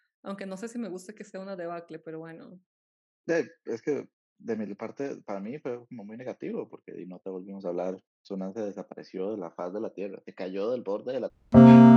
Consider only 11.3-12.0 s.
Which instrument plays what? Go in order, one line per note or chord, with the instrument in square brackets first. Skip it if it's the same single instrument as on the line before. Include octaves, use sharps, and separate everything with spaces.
[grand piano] C3 [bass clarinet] A#3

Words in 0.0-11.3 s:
Aunque no sé si me gusta que sea una debacle, pero bueno. Eh, Es que de mi parte, para mí fue como muy negativo, porque no te volvimos a hablar. Suna se desapareció de la faz de la tierra, se cayó del borde de la